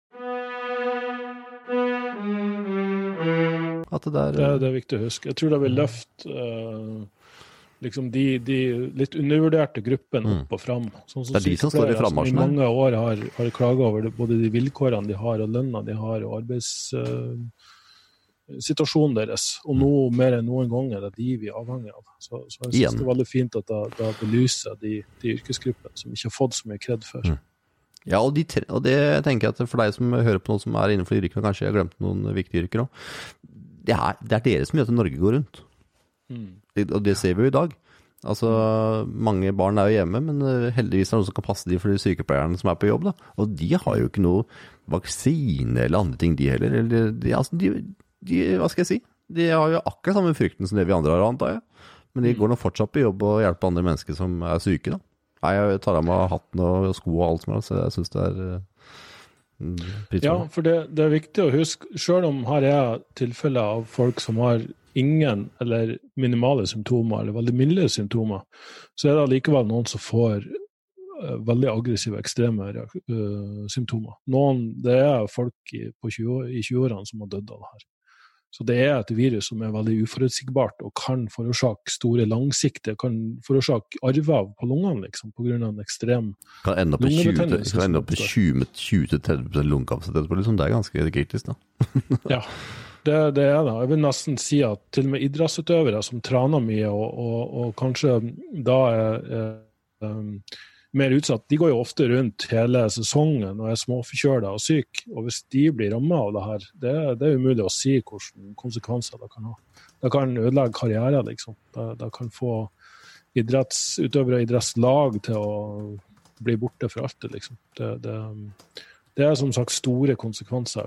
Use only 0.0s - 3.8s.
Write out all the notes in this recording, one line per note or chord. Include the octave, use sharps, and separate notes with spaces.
B3
B3
G#3
G3
E3